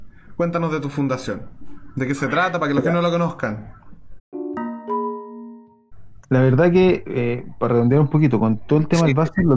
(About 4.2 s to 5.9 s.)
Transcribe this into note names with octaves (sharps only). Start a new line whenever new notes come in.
D4 F4 F#4
A#3 A#5
G#4 B5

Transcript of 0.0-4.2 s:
Cuéntanos de tu fundación, de qué se trata, para que los que no lo conozcan.